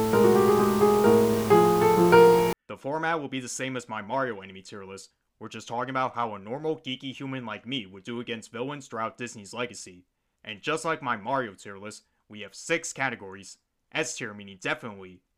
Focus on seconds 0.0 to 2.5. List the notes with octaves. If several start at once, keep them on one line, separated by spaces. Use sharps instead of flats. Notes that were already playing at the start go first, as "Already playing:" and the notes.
Already playing: A2 A4
G#3 A#4
F#4
G4
G#4
G#3 G4
G#4
A2 A#4
F3 G#4
A4
F3
A#4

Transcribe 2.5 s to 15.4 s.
The format will be the same as my Mario enemy tier list. We're just talking about how a normal geeky human like me would do against villains throughout Disney's legacy. And just like my Mario tier list, we have six categories S tier meaning definitely,